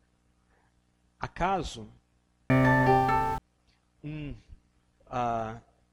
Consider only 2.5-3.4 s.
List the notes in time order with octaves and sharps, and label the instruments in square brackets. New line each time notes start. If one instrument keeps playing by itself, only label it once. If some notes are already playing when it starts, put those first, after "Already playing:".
Already playing: [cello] C3 [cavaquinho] D5
[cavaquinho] A5
G4
A4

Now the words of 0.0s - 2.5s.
Acaso